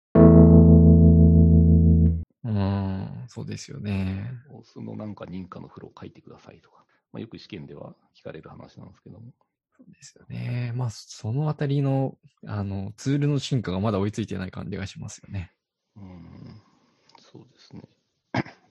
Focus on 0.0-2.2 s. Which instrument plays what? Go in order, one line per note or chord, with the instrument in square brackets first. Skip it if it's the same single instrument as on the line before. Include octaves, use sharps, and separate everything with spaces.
[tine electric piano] E2 E3 A3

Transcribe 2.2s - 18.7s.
うん、そうですよね。オスのなんか認可のフロー書いてくださいとか、まあ、よく試験では聞かれる話なんですけども。そうですよね。まあ、そのあたりの、あの、ツールの進化がまだ追いついてない感じがしますよね。うん、そうですね。